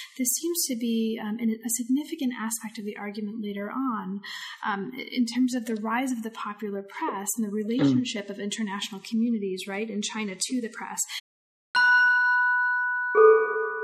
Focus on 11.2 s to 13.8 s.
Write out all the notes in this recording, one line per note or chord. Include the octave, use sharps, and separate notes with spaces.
B5 F#6
G#4 A4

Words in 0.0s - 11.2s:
this seems to be um, a significant aspect of the argument later on um, in terms of the rise of the popular press and the relationship relationship of international communities, right, in China to the press